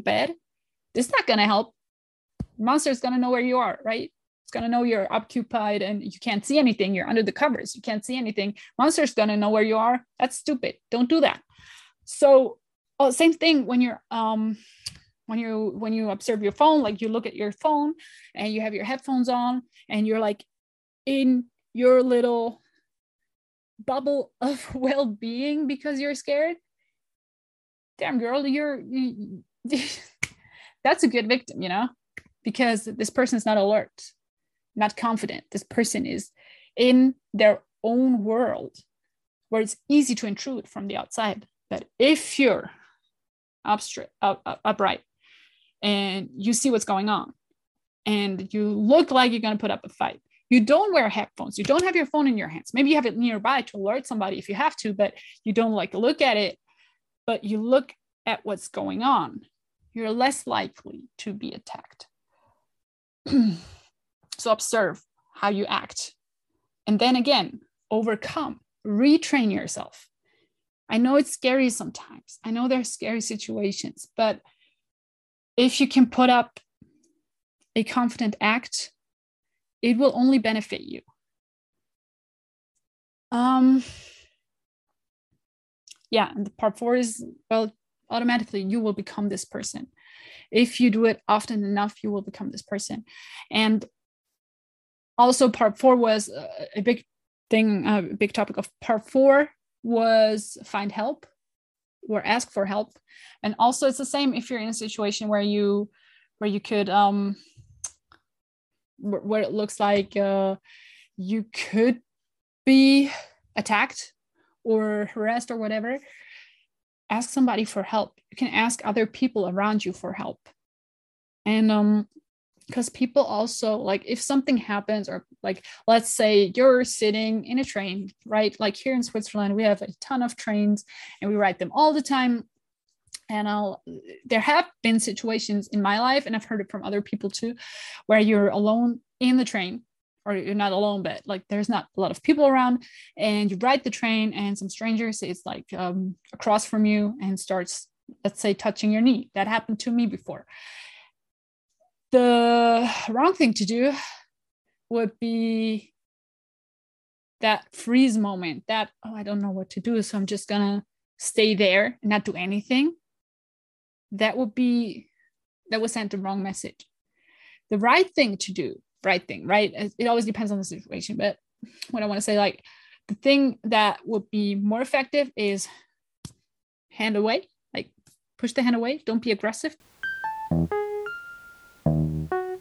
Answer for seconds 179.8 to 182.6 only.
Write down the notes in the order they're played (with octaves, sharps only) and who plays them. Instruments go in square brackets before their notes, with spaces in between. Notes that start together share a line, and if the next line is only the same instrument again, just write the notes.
[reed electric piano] G6
A5
E2
G#4
F6
D#2
F#4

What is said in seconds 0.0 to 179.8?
bed. It's not going to help. Monster's going to know where you are, right? It's gonna know you're occupied and you can't see anything. You're under the covers. You can't see anything. Monster's gonna know where you are. That's stupid. Don't do that. So, oh, same thing when you're um when you when you observe your phone like you look at your phone and you have your headphones on and you're like in your little bubble of well-being because you're scared damn girl you're you, that's a good victim you know because this person is not alert not confident. This person is in their own world where it's easy to intrude from the outside. But if you're up, up, upright and you see what's going on and you look like you're going to put up a fight you don't wear headphones. You don't have your phone in your hands. Maybe you have it nearby to alert somebody if you have to but you don't like look at it but you look at what's going on you're less likely to be attacked so observe how you act and then again overcome retrain yourself i know it's scary sometimes i know there's scary situations but if you can put up a confident act, it will only benefit you. Um, yeah, and the part four is well, automatically you will become this person. If you do it often enough, you will become this person. And also, part four was a big thing, a big topic of part four was find help or ask for help. And also it's the same if you're in a situation where you where you could um where it looks like uh, you could be attacked or harassed or whatever ask somebody for help. You can ask other people around you for help. And um because people also like if something happens or like let's say you're sitting in a train right? Like here in switzerland we have a ton of trains and we ride them all the time. And i'll there have been situations in my life and i've heard it from other people too where you're alone in the train or you're not alone but like there's not a lot of people around and you ride the train and some stranger sits like um, across from you and starts let's say touching your knee. That happened to me before the wrong thing to do would be that freeze moment that oh i don't know what to do so i'm just gonna stay there and not do anything. That would be that would send the wrong message. The right thing to do right thing right? It always depends on the situation but what i want to say like the thing that would be more effective is hand away like push the hand away. Don't be aggressive